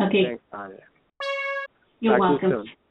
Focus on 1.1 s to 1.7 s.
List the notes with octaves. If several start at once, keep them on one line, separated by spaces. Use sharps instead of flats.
C#5